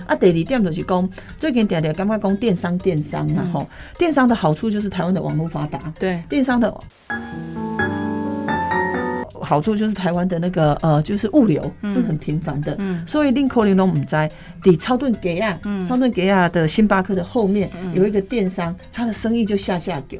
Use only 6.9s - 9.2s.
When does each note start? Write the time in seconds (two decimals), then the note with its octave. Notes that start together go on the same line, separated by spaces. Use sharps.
7.10 D#2 G#5 G#6
7.32 E3
7.56 A3
7.79 G2 G#5 G#6
8.02 A3
8.25 C#4
8.48 F2 A5 A6
8.71 F#3 A#5 A#6
8.94 B3 A5 A6